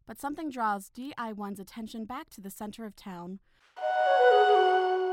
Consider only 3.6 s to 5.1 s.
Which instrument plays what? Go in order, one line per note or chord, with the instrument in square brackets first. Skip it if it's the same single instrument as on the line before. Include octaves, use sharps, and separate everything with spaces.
[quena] D#5 [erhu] F#5
[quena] D#5
C#5
B4
G#4
G#4
F#4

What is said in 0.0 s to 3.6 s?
but something draws DI1's attention back to the center of town,